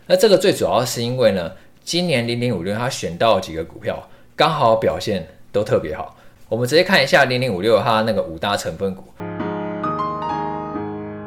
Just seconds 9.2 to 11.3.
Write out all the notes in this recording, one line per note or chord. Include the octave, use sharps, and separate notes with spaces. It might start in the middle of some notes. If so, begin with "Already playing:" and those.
Already playing: G#2 F3 G#3
G#2 F3 G#3
D#2 D#3 G#3 D#6
C6
A#5
D#2 D#3 G#3 G#5
G#2 D#3 G#3